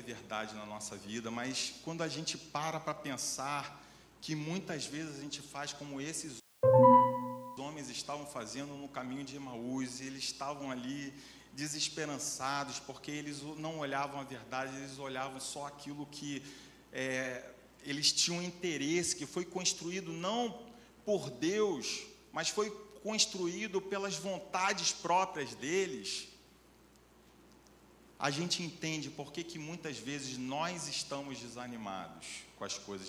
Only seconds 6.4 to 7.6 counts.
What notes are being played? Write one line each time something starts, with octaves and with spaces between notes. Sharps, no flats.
B2 C5
A5
B3 B5
B5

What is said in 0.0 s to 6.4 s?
é verdade na nossa vida, mas quando a gente para para pensar que muitas vezes a gente faz como esses